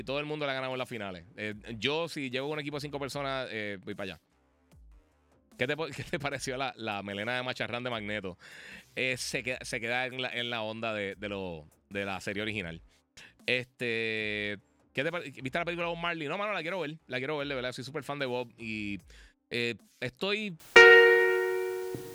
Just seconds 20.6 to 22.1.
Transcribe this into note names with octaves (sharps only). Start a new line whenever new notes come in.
F#4 A#4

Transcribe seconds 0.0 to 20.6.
Todo el mundo le ha ganado en las finales. Eh, yo, si llevo un equipo de cinco personas, voy para allá. ¿Qué te, pareció la, melena de macharrán de Magneto? Eh, se, queda, en la, onda de, la serie original. Este. ¿qué te, ¿Viste la película de Bob Marley? No, mano, la quiero ver. La quiero ver, de verdad. Soy súper fan de Bob. Y eh, estoy.